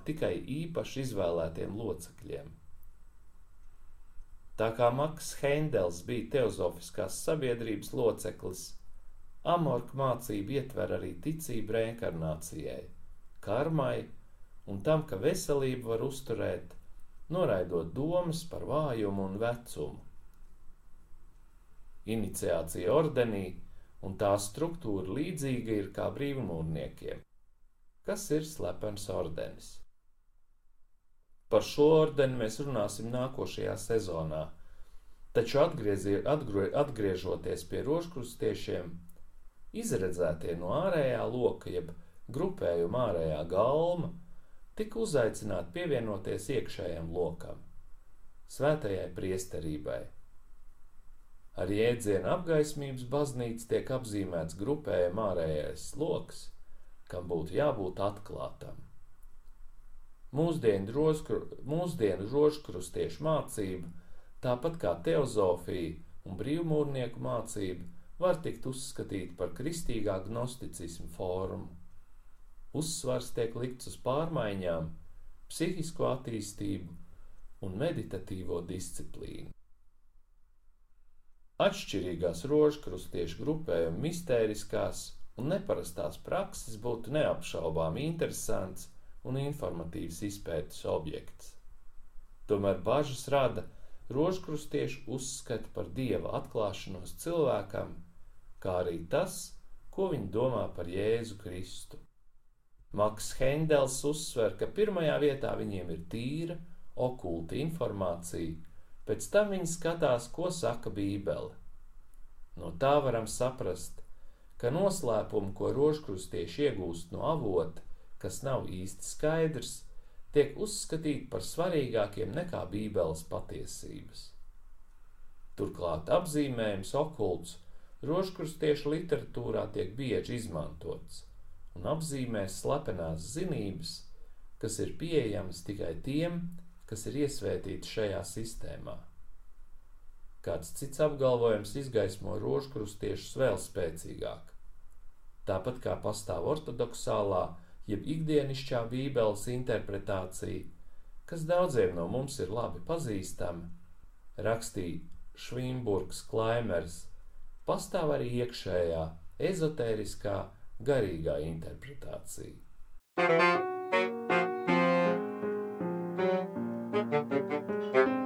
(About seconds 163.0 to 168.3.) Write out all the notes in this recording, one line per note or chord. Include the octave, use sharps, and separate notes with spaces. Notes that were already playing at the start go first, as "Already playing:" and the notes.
F3 F#4
E3
F3
F#4
F#3 A#3
F3 F#4
F3 C4
G#3
G#3
F3
F#3 G3
A#2
A#2 G#3
D3
C#3 G3
D3
G#3
C3
C4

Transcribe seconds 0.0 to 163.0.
tikai īpaši izvēlētiem locekļiem. Tā kā Maks Heindels bija teozofiskās sabiedrības loceklis, Amorka mācība ietver arī ticību reinkarnācijai, karmai un tam, ka veselību var uzturēt, noraidot domas par vājumu un vecumu. Iniciācija ordenī un tā struktūra līdzīga ir kā brīvmūrniekiem. Kas ir slepens ordenis? Par šo ordeni mēs runāsim nākošajā sezonā, taču atgriezie, atgrie, atgriežoties pie rožkrustiešiem, izredzētie no ārējā loka, jeb grupējuma ārējā galma, tika uzaicināti pievienoties iekšējam lokam, svētajai priesterībai. Ar jēdzienu apgaismības baznīca tiek apzīmēts grupējuma ārējais loks, kam būtu jābūt atklātam. Mūsdienu, rožkru, mūsdienu rožkrustiešu mācība, tāpat kā teozofija un brīvmūrnieku mācība, var tikt uzskatīta par kristīgā gnosticismu formu. Uzsvars tiek likts uz pārmaiņām, psihisko attīstību un meditatīvo disciplīnu. Atšķirīgās rožkrustiešu grupējuma mistēriskās un neparastās prakses būtu neapšaubām interesants un informatīvs izpētes objekts. Tomēr bažas rada rožkrustiešu uzskati par dieva atklāšanos cilvēkam, kā arī tas, ko viņi domā par Jēzu Kristu. Maks Hendels uzsver, ka pirmajā vietā viņiem ir tīra, okulta informācija, Pēc tam viņi skatās, ko saka Bībele. No tā varam saprast, ka noslēpumu, ko rožkrustieši iegūst no avota, kas nav īsti skaidrs, tiek uzskatīti par svarīgākiem nekā Bībeles patiesības. Turklāt apzīmējums okults rožkrustiešu literatūrā tiek bieži izmantots un apzīmē slepenās zinības, kas ir pieejamas tikai tiem, kas ir iesvētīti šajā sistēmā. Kāds cits apgalvojums izgaismo rožkrustiešus vēl spēcīgāk. Tāpat kā pastāv ortodoksālā, jeb ikdienišķā Bībeles interpretācija, kas daudziem no mums ir labi pazīstama, rakstīja Švimburgs Klaimers, pastāv arī iekšējā, ezotēriskā, garīgā interpretācija.